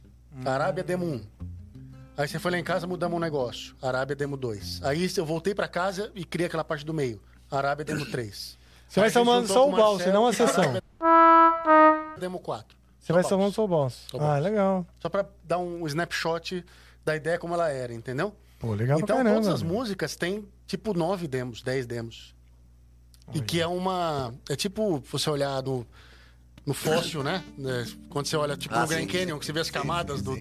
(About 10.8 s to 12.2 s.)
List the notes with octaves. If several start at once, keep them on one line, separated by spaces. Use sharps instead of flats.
E4
D#4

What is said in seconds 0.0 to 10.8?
A Arábia Demo 1. Aí você foi lá em casa, mudamos um negócio. Arábia Demo 2. Aí eu voltei pra casa e criei aquela parte do meio. Arábia Demo 3. Você vai somando juntou só o Marcelo, não a sessão.